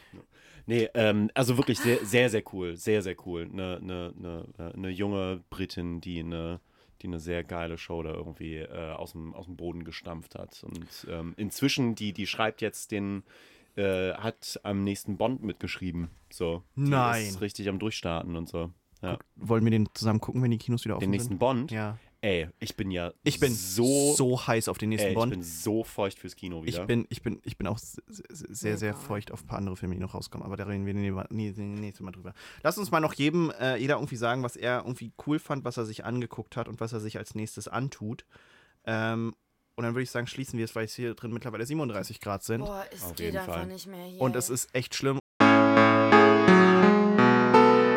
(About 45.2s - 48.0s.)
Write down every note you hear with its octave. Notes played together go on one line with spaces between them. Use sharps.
A2 C#4 C#5
A2
A2 G#4 G#5
F#3
G#3
B2
B3 A4 A5